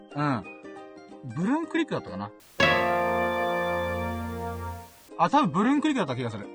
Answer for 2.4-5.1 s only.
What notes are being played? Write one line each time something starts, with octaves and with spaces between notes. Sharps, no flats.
F2 F3 A#3 C#5 D5 E5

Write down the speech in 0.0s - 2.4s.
うん。ブルンクリックだったかな？